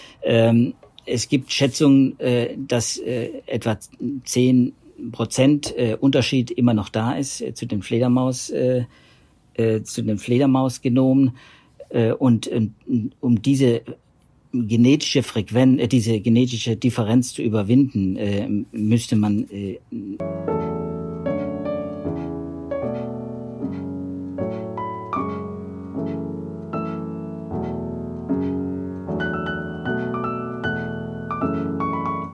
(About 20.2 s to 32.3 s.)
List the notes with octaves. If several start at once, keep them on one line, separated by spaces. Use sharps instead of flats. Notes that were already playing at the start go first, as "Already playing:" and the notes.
Already playing: F#2 E3 G#3 C#5 E5
E2 C#3 F#3 A3 A4
F#2 D3 A3 C#5
D5
E2 C#3 E3
C#5
B2 A3 D5
F#2 C#3 G#3
A2 F#3 A3 C#5
B5
D6
F#2 C#3 G#3 C#6
F#2 C#3 E3 A3
F#2 E3 A3 E6
E2 B2 F#3 A3
F#2 C#3 F#3
E2 D3 F#3 A3
F#6
E6
F#6
B2 F#3 A3 F#6
D6
E6
E2 B2 A3 F#6
D6
F#2 C#3 E3 A3 E6
C#6
B5
C#6